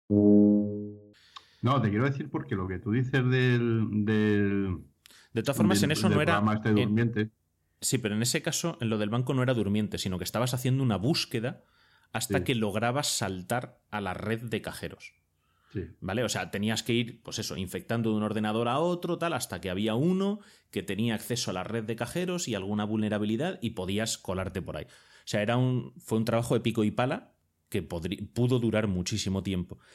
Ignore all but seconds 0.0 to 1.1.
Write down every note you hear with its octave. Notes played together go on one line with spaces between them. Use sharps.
G#2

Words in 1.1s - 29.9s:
No, te quiero decir porque lo que tú dices del. de todas formas, en eso no era. Este durmiente. sí, pero en ese caso, en lo del banco no era durmiente, sino que estabas haciendo una búsqueda hasta que lograbas saltar a la red de cajeros. ¿Vale? O sea, tenías que ir, pues eso, infectando de un ordenador a otro, tal, hasta que había uno que tenía acceso a la red de cajeros y alguna vulnerabilidad y podías colarte por ahí. O sea, era un, fue un trabajo de pico y pala que pudo durar muchísimo tiempo.